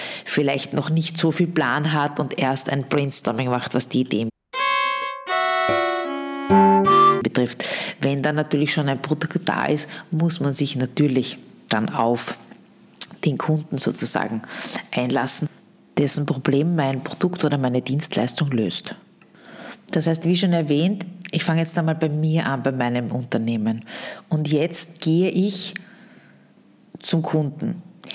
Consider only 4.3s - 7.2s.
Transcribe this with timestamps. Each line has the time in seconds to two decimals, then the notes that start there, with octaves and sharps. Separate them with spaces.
4.54 C5 C#5
5.27 F#4 E5
5.69 F4 D5
6.07 C#4
6.50 G3 A5
6.85 D3 A#3 F4 G4 D6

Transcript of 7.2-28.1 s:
betrifft. Wenn dann natürlich schon ein Produkt da ist, muss man sich natürlich dann auf den Kunden sozusagen einlassen, dessen Problem mein Produkt oder meine Dienstleistung löst. Das heißt, wie schon erwähnt, ich fange jetzt einmal bei mir an, bei meinem Unternehmen. Und jetzt gehe ich zum Kunden.